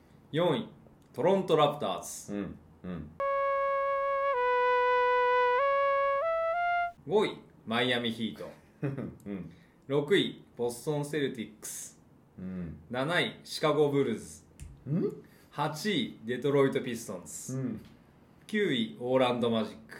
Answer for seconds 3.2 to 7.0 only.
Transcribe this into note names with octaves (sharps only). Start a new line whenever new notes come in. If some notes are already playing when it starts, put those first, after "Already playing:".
Already playing: C#5
B4
C#5
E5
F5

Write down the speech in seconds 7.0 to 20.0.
5位 マイアミヒートうん。6位ボストンセルティックス うん。7位シカゴブルズ うん？8位デトロイトピストンズ。うん。9位オーランドマジッ